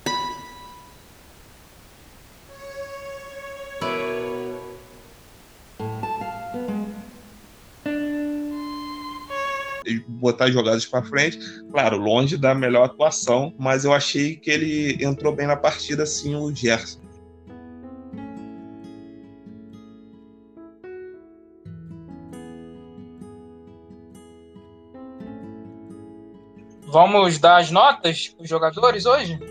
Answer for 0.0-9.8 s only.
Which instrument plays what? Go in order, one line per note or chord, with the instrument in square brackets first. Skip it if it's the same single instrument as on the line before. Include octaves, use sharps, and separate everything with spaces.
[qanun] B5
[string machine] C#5
[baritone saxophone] B2 [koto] E4 B4 D5 [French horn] A#4
[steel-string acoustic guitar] A2
A5
F5
B3
G#3
[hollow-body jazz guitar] D4
[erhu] C6
C#5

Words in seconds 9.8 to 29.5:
botar jogadas para frente. Claro, longe da melhor atuação, mas eu achei que ele entrou bem na partida, assim, o Gerson. Vamos dar as notas para os jogadores hoje?